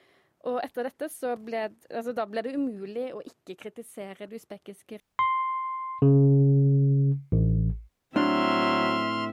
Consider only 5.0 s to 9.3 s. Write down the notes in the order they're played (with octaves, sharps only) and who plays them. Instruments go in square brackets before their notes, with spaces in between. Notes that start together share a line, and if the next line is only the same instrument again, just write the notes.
[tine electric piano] C6
C#3
A1
[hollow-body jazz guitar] A2 D4 [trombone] F#3 [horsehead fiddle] C4 E5 [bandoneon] C6 F6